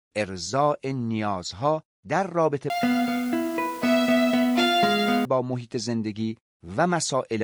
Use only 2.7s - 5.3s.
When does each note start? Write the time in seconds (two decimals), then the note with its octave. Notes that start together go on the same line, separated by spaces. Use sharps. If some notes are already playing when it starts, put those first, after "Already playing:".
Already playing: F5
2.83 B3
3.08 B3
3.33 E4
3.58 B4
3.83 B3 E5
4.08 B3
4.33 B3
4.58 F4 F5
4.83 G#3
5.08 B3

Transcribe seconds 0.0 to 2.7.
ارزاء نیازها در رابطه